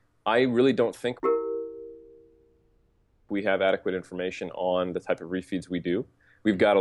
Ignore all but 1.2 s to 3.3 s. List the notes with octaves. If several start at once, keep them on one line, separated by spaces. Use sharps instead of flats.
E4 G4 A#4